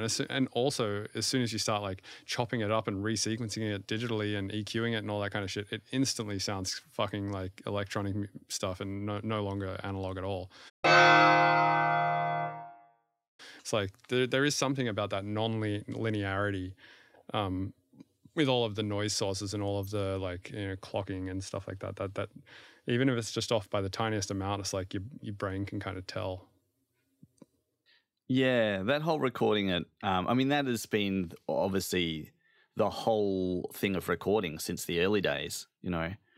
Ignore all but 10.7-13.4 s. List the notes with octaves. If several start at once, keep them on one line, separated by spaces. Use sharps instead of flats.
A#2 D#3 C4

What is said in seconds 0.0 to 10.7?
And, as, and also as soon as you start like chopping it up and resequencing it digitally and eqing it and all that kind of shit it instantly sounds fucking like electronic stuff and no, no longer analog at all.